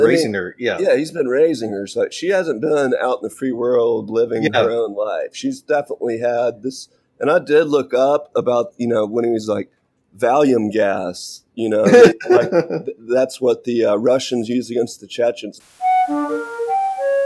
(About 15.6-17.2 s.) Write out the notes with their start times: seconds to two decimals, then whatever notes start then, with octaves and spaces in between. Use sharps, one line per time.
15.82 F#5
16.08 D4
16.29 A#4
16.68 G5
16.98 C#5